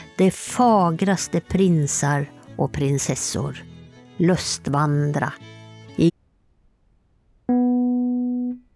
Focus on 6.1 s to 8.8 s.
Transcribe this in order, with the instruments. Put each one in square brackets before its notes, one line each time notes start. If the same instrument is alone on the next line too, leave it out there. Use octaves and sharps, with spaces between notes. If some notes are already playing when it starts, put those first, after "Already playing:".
[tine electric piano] B3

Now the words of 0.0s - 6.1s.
de fagraste prinsar och prinsessor lustvandra i